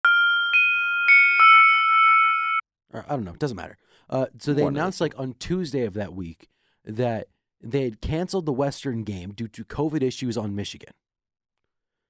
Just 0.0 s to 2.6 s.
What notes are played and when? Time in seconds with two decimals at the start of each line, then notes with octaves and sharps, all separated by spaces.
0.05 F6
0.54 D#7
1.08 C#7
1.40 E6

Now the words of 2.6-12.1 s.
or I don't know, it doesn't matter. Uh, so they One announced like on Tuesday of that week that they had canceled the Western game due to COVID issues on Michigan.